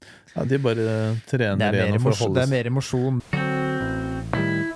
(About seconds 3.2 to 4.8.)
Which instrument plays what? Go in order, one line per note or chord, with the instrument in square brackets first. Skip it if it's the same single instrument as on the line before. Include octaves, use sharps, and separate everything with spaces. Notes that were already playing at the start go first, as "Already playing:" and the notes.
[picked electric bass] D3 F#3 [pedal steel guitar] C4 F#4
[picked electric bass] A1
[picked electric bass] A2 D#3 G3 [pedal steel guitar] E4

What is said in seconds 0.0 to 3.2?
ja, de bare trener er igjen for å holde holde det er mer emosjon.